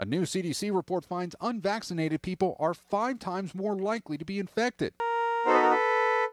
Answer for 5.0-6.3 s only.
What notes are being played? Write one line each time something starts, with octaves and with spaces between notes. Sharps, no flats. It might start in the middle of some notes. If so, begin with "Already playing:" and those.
Already playing: A#4
B3 D#4 F#4 A4 C5
B4
A#4
A4 B4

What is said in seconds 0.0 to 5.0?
A new CDC report finds unvaccinated people are five times more likely to be infected